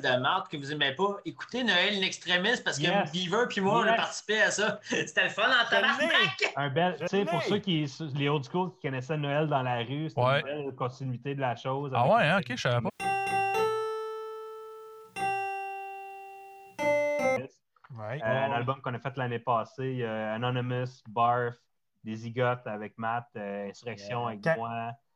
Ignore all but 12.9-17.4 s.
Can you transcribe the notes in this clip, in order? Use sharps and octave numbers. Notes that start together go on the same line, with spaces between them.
G4
G4
A4
G4
D4
C4